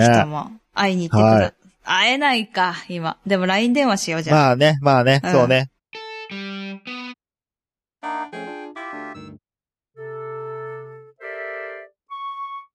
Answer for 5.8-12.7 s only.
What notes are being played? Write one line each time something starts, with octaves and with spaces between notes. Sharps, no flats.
A4
G3
B3
A#3 D4 D#4 E5 F#5 B5
F3 A3 C#4 G#4 G5
D4 F4
E4 F4 G4 E5 D6
D2 D4
D2 G2 D#3 E6
C3 A4
G4 A4 A#4 C5 D5 E5
C#6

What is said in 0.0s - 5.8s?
ぜひとも会いに行ってくだ、はい会えないか、今。でも LINE 電話しようじゃん。まあね、まあね、うんそうね。